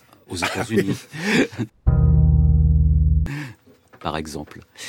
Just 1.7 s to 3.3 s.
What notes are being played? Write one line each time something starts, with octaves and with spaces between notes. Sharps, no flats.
A#1 D#2 B2 D#3